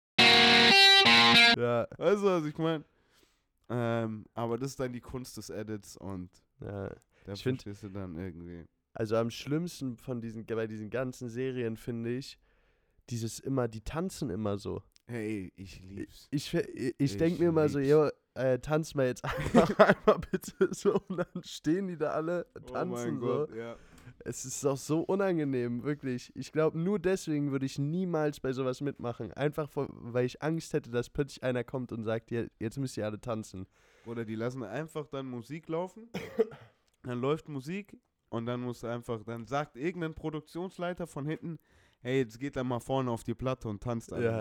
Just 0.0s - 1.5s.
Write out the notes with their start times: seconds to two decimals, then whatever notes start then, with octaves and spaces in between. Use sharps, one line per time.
0.19 A#3 F#4
0.71 G4
1.06 A#2
1.35 A#3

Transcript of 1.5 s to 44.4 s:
ja, Weißt du, was ich meine? Ähm, aber das ist dann die Kunst des Edits und ja. da Ich find- du dann irgendwie. Also am schlimmsten von diesen, bei diesen ganzen Serien finde ich, dieses immer, die tanzen immer so. Hey, ich lieb's. Ich, ich, ich Ich denke mir immer so, lieb's. Äh, tanz mal jetzt einfach einmal bitte so und dann stehen die da alle, tanzen so. Oh ja. Es ist auch so unangenehm, wirklich. Ich glaube, nur deswegen würde ich niemals bei sowas mitmachen. Einfach vor, weil ich Angst hätte, dass plötzlich einer kommt und sagt, jetzt müsst ihr alle tanzen. Oder die lassen einfach dann Musik laufen. dann läuft Musik und dann muss einfach, dann sagt irgendein Produktionsleiter von hinten, hey, jetzt geht er mal vorne auf die Platte und tanzt einfach.